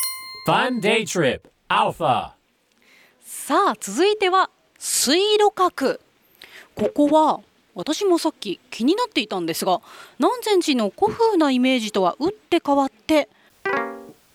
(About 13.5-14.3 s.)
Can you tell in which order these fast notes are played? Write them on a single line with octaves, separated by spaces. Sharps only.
G4 B4 C#4 A#3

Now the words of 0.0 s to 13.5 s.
Fun Day Trip. Alpha. さあ続いては水路閣。ここは私もさっき気になっていたんですが南禅寺の古風なイメージとは打って変わって